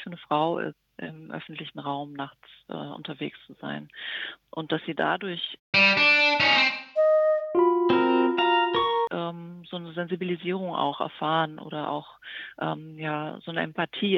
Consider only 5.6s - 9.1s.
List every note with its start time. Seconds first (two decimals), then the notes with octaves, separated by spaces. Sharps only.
5.74 G3
5.97 D4
6.40 C#4 D#4
6.57 C4
6.96 D#5
7.55 F4 F#4 B5
7.90 C4 A#4
8.38 F5 A#5
8.75 A#4 C#6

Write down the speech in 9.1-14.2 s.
ähm, so eine Sensibilisierung auch erfahren oder auch ähm, ja so eine Empathie